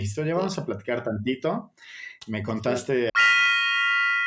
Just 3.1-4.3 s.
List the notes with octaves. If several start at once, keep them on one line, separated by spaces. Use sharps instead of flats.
C#6 F6 A#6 B6 D#7 F7